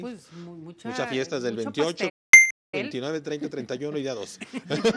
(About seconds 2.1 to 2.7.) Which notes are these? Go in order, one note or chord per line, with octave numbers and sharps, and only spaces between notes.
C7